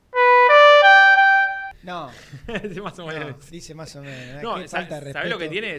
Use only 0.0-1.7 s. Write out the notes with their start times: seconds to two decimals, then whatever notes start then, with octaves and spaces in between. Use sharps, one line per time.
0.16 B4
0.49 D5
0.83 G5
1.16 G5